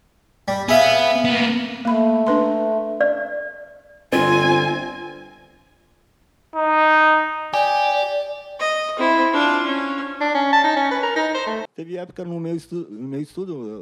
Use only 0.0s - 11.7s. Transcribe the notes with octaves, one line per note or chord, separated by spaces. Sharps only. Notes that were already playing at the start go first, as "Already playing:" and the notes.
G3
B3 G#4 E5 F5
A#3 B3
A3 A#3 B5
D4 B4 C6
D5
G1 C4 F4 G#5
D#4
G4 D5 G#5
D#5
C4 E4
D4 F4
C#4
D4
C#4
A5
D#4
C#4
B4
A#4
D#4
C5
A3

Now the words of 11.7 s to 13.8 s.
teve época no meu estudo, no meu estudo,